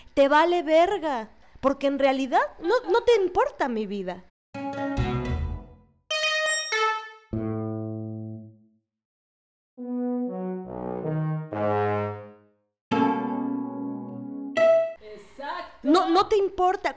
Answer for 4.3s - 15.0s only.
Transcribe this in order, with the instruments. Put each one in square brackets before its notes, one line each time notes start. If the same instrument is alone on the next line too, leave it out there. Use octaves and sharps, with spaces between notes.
[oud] C#4
C#4 D#4
[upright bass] C2 G#3 [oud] B2
[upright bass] F1 D#2 [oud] B4
[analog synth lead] D#5
D#5
A#6
A4
[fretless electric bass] A2
[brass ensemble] B3
F#3
B1
D#3
G#2
[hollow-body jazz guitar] B2 A#3 A4 [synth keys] G#3 B3 C#4
[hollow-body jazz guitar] E5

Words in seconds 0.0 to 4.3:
te vale verga, porque en realidad no, no te importa mi vida.